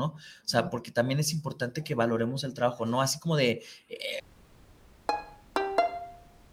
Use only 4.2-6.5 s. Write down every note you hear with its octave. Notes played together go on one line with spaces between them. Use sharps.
G#5
G4
F5